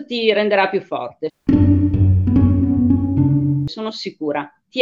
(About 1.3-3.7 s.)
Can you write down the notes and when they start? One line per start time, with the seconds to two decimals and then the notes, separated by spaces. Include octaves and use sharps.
1.49 C#4
1.53 F#2 D4
1.94 F#2
2.27 B3
2.35 F#2 C#4
2.63 B3
2.77 F#2
2.90 C#4
3.17 C#3 D4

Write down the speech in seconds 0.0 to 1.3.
ti renderà più forte,